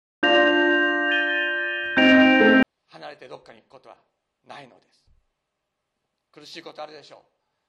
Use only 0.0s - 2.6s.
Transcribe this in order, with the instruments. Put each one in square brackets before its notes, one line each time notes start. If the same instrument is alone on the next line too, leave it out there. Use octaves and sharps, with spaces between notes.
[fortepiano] D4 F4 [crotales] G6 A#6 F7
[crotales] A6 D#7 G7
[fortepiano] C4 D#4 [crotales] G6 A#6 D7 F7
[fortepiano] A3 C4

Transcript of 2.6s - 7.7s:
離れてどっかに行くことはないのです。苦しいことあるでしょ